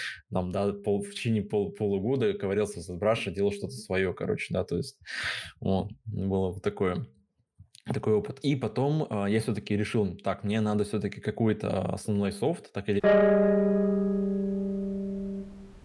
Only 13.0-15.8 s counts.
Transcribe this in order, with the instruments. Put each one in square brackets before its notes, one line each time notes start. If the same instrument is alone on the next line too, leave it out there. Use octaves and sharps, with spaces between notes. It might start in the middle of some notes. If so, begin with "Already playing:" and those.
[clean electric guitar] G3 G#4 D#5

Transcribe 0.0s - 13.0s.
там, да, пол, в течение пол, полугода ковырялся с браша, делал что-то свое, короче, да, то есть, вот, было вот такое. Такой опыт. И потом э, я все-таки решил, так, мне надо все-таки какой-то основной софт, так или